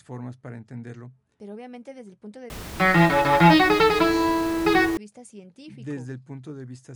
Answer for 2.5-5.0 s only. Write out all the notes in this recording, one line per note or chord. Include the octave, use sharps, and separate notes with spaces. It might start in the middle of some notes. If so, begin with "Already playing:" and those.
F#3
E3
C#3
C#3
E3
D#4
F#4
G#4
A4
G#4
E4
G#4
F#4